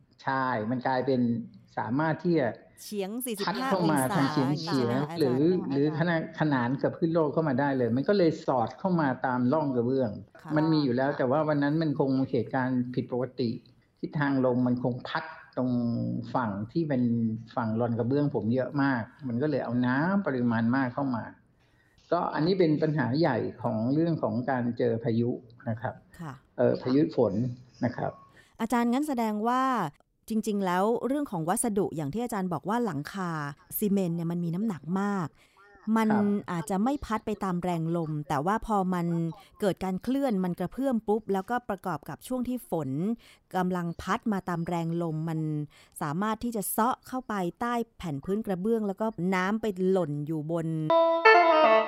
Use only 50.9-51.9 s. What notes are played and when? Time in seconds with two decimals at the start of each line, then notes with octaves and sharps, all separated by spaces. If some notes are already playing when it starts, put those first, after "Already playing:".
Already playing: E4
51.25 A4
51.34 F4
51.43 E4
51.52 D#4
51.65 A3